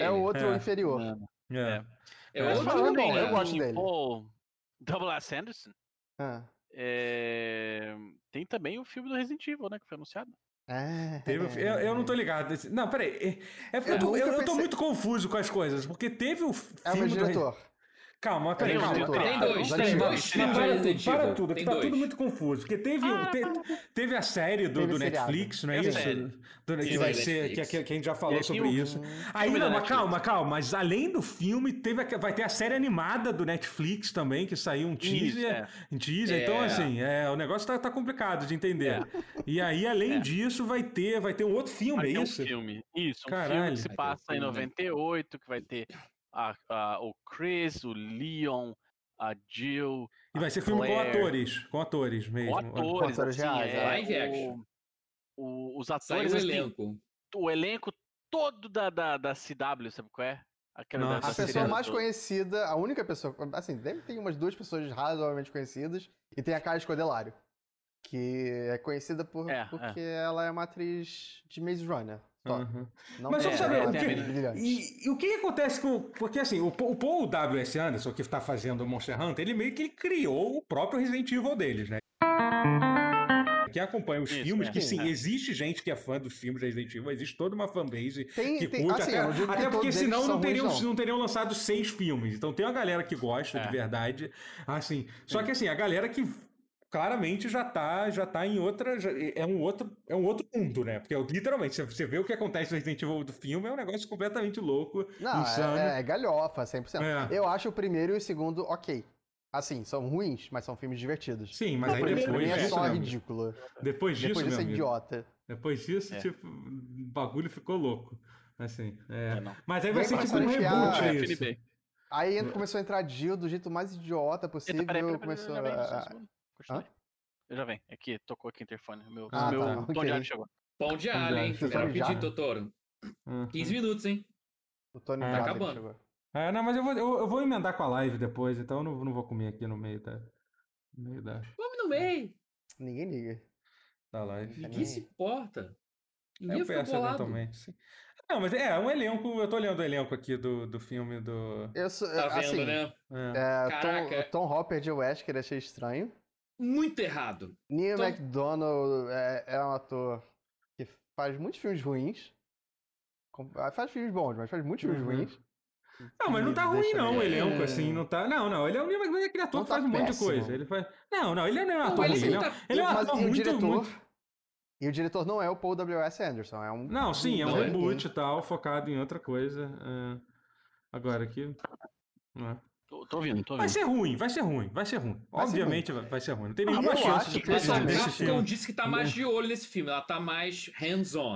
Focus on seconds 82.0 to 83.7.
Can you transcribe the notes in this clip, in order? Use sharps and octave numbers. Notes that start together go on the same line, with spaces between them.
E4
A#3
A#3
D3
C4
D4
A4
C4
D#5